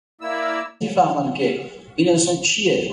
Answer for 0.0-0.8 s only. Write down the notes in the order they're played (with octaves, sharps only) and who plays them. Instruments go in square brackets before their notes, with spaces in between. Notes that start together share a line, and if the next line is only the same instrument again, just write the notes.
[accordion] A#3 E4 E6 [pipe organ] A#4 D5 E5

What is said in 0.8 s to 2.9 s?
می‌فهمن که این انسان چیه؟